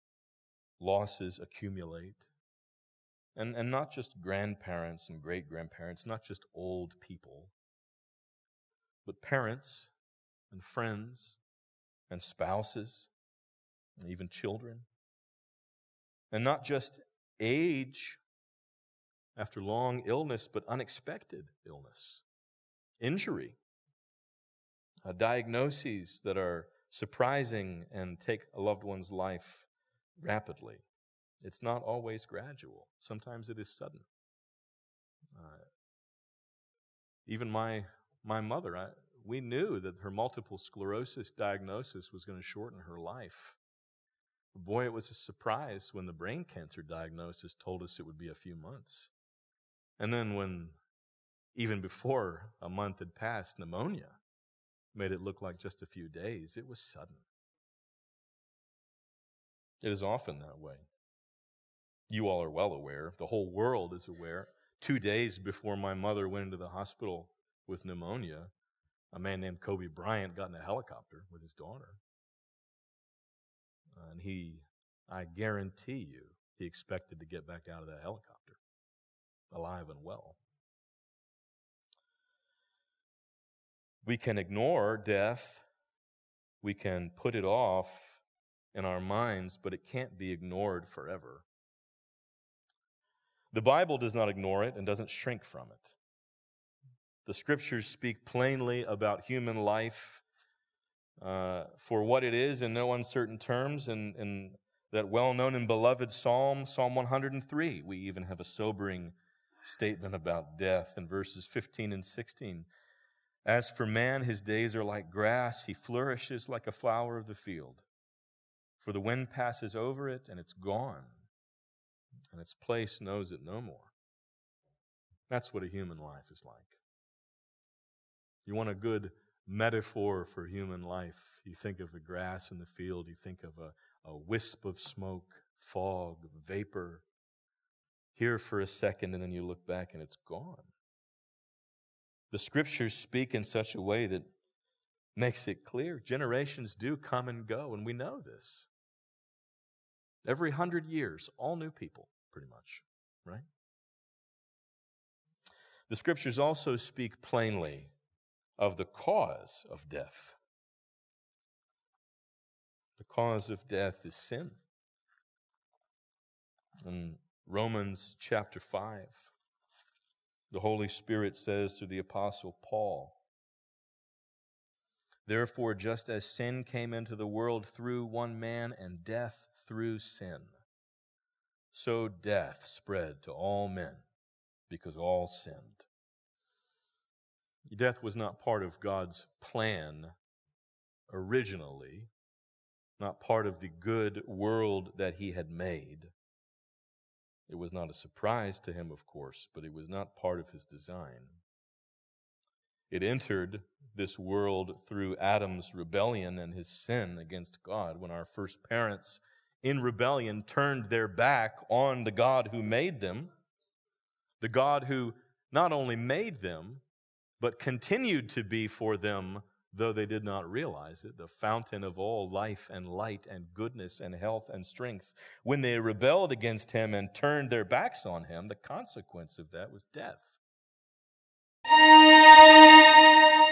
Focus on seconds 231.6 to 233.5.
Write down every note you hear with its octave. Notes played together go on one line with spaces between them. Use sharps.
D#4 A#5